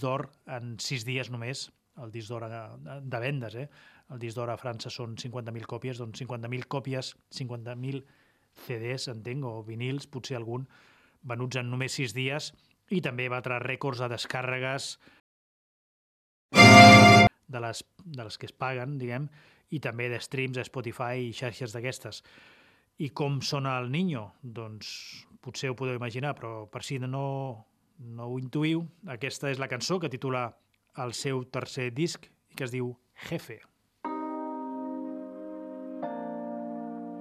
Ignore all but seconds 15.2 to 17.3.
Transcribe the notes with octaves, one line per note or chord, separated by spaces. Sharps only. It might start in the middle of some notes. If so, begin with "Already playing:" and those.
A#1 G#2 C3 F5 D6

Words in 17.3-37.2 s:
de les, de les que es paguen, diguem, i també de streams a Spotify i xarxes d'aquestes. I com sona el Niño? Doncs potser ho podeu imaginar, però per si no, no ho intuïu, aquesta és la cançó que titula el seu tercer disc i que es diu Jefe.